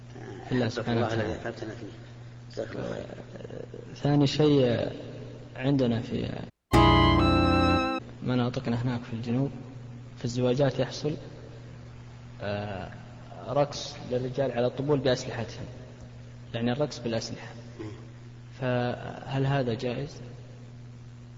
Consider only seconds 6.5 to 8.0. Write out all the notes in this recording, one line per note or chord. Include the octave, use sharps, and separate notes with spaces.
B1 F2 G#3 D4 E4 G#4 B5 C6
C4 E6